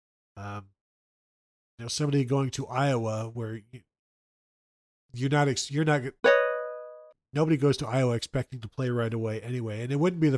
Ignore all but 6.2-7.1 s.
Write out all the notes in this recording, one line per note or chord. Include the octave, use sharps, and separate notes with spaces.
B4 C#5 D#5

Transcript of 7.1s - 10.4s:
nobody goes to Iowa expecting to play right away anyway, and it wouldn't be the